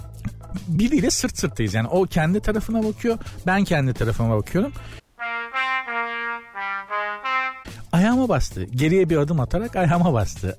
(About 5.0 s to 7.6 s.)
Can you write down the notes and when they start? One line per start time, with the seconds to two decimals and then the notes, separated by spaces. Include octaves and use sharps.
5.20 A#3
5.54 C4
5.88 A#3
6.56 G3
6.90 G#3
7.23 C4